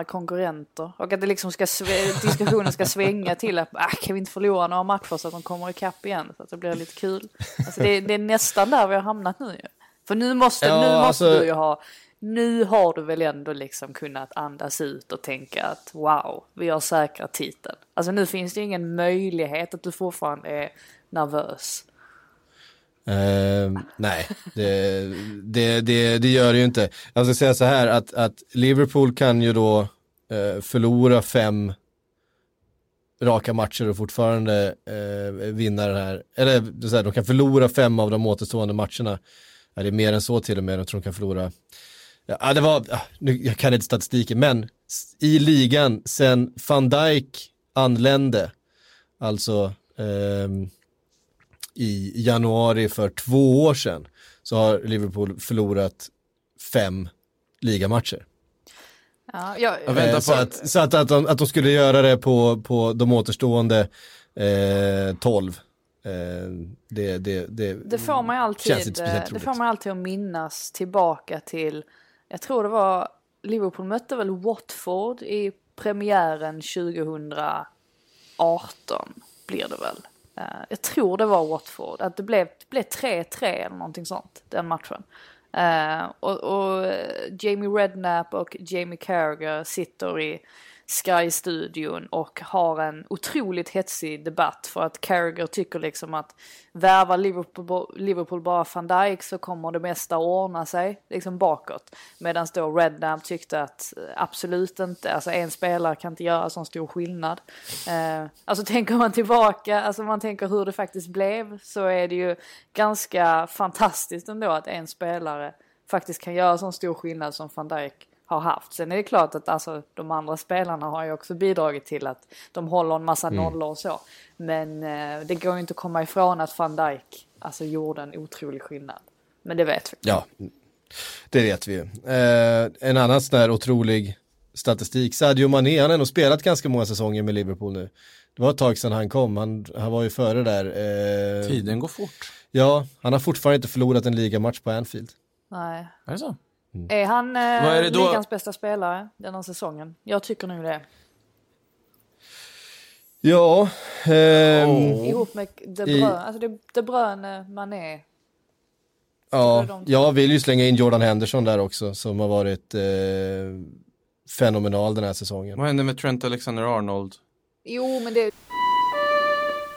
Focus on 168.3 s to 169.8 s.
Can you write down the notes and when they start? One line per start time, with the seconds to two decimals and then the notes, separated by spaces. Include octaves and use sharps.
168.53 B5
168.95 D5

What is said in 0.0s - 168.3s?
konkurrenter. Och att det liksom ska diskussionen ska svänga till att äh, kan vi inte förlora några matcher så att de kommer ikapp igen så att det blir lite kul. Alltså det, det är nästan där vi har hamnat nu. För nu måste, ja, nu måste alltså... du ju ha nu har du väl ändå liksom kunnat andas ut och tänka att wow, vi har säkrat titeln. Alltså nu finns det ingen möjlighet att du fortfarande är nervös. Uh, nej, det, det, det, det, gör det ju inte. Jag ska säga så här att, att Liverpool kan ju då uh, förlora fem raka matcher och fortfarande uh, vinna den här, eller så här, de kan förlora fem av de återstående matcherna. Ja, det är mer än så till och med, jag tror de kan förlora Ja, ah, det var, ah, nu, jag kan inte statistiken, men i ligan sen van Dijk anlände, alltså eh, i januari för två år sedan, så har Liverpool förlorat fem ligamatcher. Ja, jag, eh, så att, så att, att, de, att de skulle göra det på, på de återstående eh, 12. Eh, det, det, det, det får man alltid, det får man alltid att minnas tillbaka till jag tror det var, Liverpool mötte väl Watford i premiären 2018 blir det väl. Uh, jag tror det var Watford, att det blev 3-3 eller någonting sånt, den matchen. Uh, och, och eh, Jamie Redknapp och Jamie Carragher sitter i Sky-studion och har en otroligt hetsig debatt för att Carragher tycker liksom att värva Liverpool, Liverpool bara van Dijk så kommer det mesta ordna sig liksom bakåt. Medan då Redknapp tyckte att eh, absolut inte, alltså en spelare kan inte göra sån stor skillnad. Eh, alltså tänker man tillbaka, alltså man tänker hur det faktiskt blev så är det ju ganska fantastiskt ändå att en spelare faktiskt kan göra sån stor skillnad som van Dijk har haft. Sen är det klart att alltså, de andra spelarna har ju också bidragit till att de håller en massa mm. nollor och så. Men eh, det går ju inte att komma ifrån att van Dijk alltså, gjorde en otrolig skillnad. Men det vet vi. Ja, det vet vi. Eh, en annan sån här otrolig statistik, Sadio Mané, han har ändå spelat ganska många säsonger med Liverpool nu. Det var ett tag sedan han kom, han, han var ju före där. Eh, Tiden går fort. Ja, han har fortfarande inte förlorat en ligamatch på Anfield. Nej. Är det så? Mm. Är han eh, är ligans bästa spelare den här säsongen? Jag tycker nog det. Ja. Ehm, oh. Ihop med De Bruyne, i, alltså De, De Bruyne, Mané. Ja, jag vill ju slänga in Jordan Henderson där också som har varit eh, fenomenal den här säsongen. Vad händer med Trent Alexander-Arnold? Jo, men det,